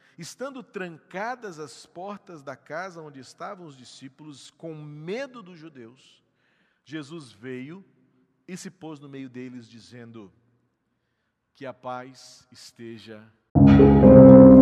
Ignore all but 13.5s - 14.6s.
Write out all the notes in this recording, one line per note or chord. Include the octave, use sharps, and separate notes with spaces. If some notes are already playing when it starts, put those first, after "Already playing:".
C#2
G#4
C3 G3 C5
C5